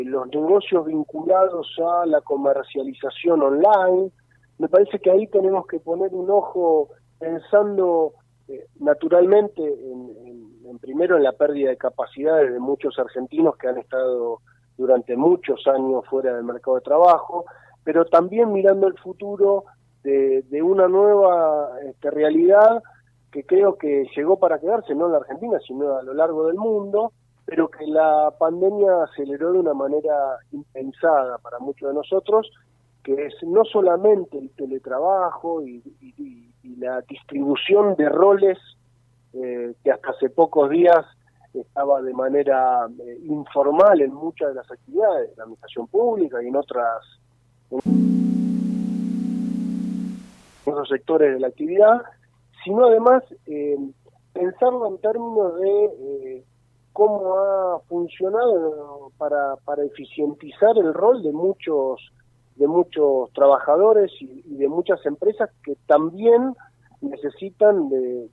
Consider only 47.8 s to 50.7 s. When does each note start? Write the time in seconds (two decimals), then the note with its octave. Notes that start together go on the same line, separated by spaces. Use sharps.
47.86 F#3 A3 B3 C#4